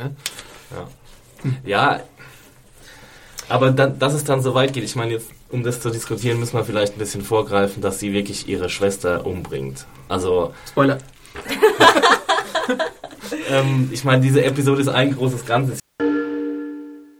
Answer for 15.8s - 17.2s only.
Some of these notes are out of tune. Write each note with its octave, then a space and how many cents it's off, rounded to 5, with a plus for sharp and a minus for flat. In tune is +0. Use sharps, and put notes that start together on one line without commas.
D4 +0 G4 +35 A#4 +5